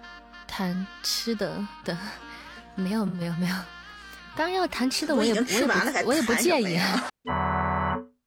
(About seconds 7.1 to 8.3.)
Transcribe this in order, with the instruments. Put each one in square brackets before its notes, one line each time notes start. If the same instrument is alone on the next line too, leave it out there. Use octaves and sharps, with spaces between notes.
[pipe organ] E2 D3 F#3 B5